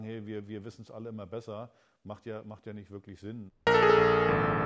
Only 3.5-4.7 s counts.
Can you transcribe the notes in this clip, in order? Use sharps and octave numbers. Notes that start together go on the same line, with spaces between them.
A#1 A#4
A4
G#4
A4
A#1
G#1